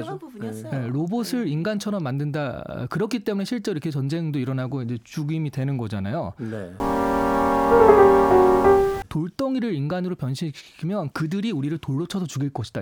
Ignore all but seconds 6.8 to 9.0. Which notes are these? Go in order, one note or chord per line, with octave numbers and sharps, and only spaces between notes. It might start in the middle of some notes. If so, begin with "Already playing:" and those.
Already playing: G3 A#3 C#4
A#4
A4
G#4
G4
F#4
G4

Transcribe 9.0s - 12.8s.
돌덩이를 인간으로 변신시키면 그들이 우리를 돌로 쳐서 죽일 것이다.